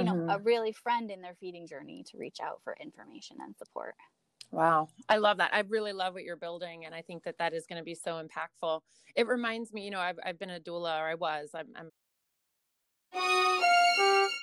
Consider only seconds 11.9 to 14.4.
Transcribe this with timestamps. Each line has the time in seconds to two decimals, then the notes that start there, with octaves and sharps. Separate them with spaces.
13.15 F#4 D#6
13.62 F5 F6 C#7
13.98 G4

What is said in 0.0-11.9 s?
you know, a mm-hmm. really friend in their feeding journey to reach out for information and support. Wow. I love that. I really love what you're building. And I think that that is going to be so impactful. It reminds me, you know, I've, I've been a doula, or I was, I'm, I'm